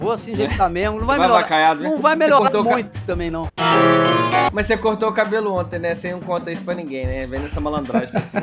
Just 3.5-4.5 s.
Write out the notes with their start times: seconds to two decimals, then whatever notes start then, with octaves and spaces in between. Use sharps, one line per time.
3.58 A2 E3 F#3 B3 F4 A#4 F5
3.71 C3 G#3 G4 C5 C#5
4.06 A#2 F4 C6
4.32 D#3 A#3 C#4 F#4 G#4 B4 D5 F#5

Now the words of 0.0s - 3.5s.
Vou assim, jeitar mesmo. Não vai, Vai melhorar. né? Não vai melhorar cortou o ca- muito também, não.